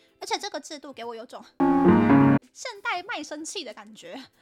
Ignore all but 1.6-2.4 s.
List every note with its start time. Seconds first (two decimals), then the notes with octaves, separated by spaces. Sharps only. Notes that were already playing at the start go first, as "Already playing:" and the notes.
Already playing: F2 F3 C#4
1.85 F3
1.88 G#2 G#3 A#3
2.10 C#3 C#4
2.20 A#3